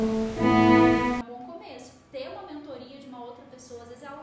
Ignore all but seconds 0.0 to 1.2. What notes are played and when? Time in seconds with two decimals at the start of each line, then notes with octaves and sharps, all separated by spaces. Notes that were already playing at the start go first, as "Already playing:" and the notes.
Already playing: A3
0.37 A2 E3 A3 B3 E4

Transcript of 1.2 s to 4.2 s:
um bom começo. Ter uma mentoria de uma outra pessoa, às vezes ela